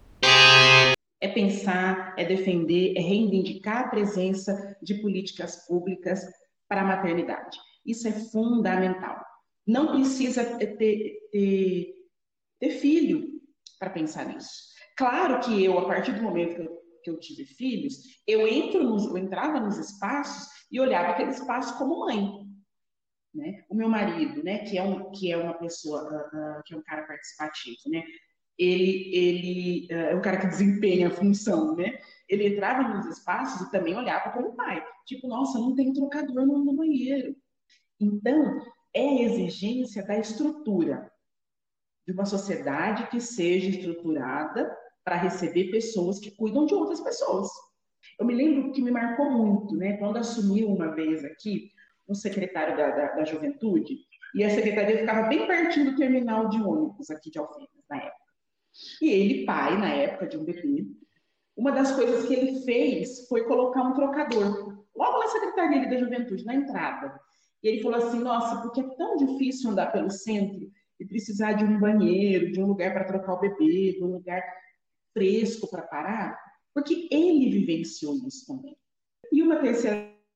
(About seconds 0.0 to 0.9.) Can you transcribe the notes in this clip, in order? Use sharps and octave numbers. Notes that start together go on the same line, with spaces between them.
G4 G#4 C5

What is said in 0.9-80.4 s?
é pensar, é defender, é reivindicar a presença de políticas públicas para a maternidade. Isso é fundamental. Não precisa ter, ter, ter filho para pensar nisso. Claro que eu, a partir do momento que eu, que eu tive filhos, eu, entro nos, eu entrava nos espaços e olhava aquele espaço como mãe. Né? O meu marido, né, que é, um, que é uma pessoa, uh, uh, que é um cara participativo, né? ele, ele uh, é um cara que desempenha a função, né? Ele entrava nos espaços e também olhava como pai. Tipo, nossa, não tem trocador no, no banheiro. Então, é a exigência da estrutura de uma sociedade que seja estruturada para receber pessoas que cuidam de outras pessoas. Eu me lembro que me marcou muito, né? Quando assumiu uma vez aqui um secretário da, da, da juventude, e a secretaria ficava bem pertinho do terminal de ônibus aqui de Alfenas, na época. E ele, pai, na época de um bebê, uma das coisas que ele fez foi colocar um trocador, logo na secretaria da juventude, na entrada. E ele falou assim: Nossa, porque é tão difícil andar pelo centro e precisar de um banheiro, de um lugar para trocar o bebê, de um lugar fresco para parar, porque ele vivenciou isso também. E uma terceira